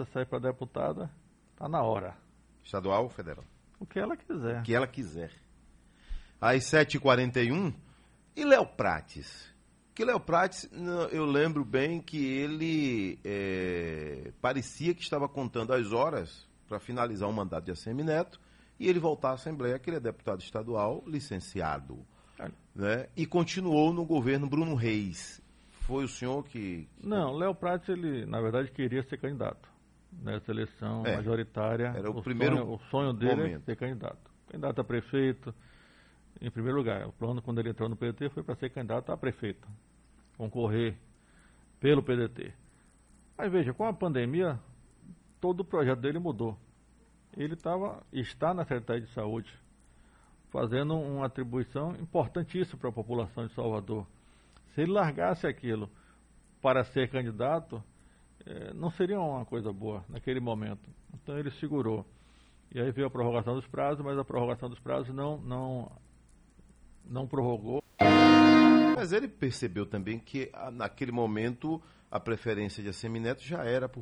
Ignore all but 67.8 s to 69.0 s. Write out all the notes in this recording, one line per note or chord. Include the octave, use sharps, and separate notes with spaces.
G#2 D#3 B3 D#4 F4 B4 F5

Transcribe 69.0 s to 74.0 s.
Mas ele percebeu também que naquele momento a preferência de Assemineto já era por